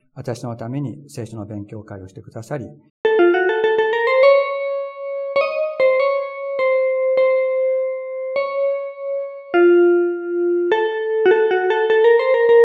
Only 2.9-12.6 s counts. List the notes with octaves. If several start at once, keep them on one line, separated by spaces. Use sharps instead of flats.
A4
F4
F#4
A4
A4
A4
A#4
C5
C#5
C#5
D#5
C5
C#5
C5
C5
C#5
F4
A4
F#4
A4
F#4
A4
A4
A#4
C5
A#4
A#4